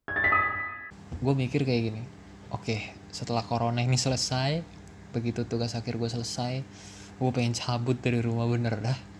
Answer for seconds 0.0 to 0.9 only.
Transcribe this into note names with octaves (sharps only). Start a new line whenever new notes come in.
G#6
A6
B6
D#6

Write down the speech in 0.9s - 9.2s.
gue mikir kayak gini oke setelah corona ini selesai begitu tugas akhir gue selesai gue pengen cabut dari rumah bener dah.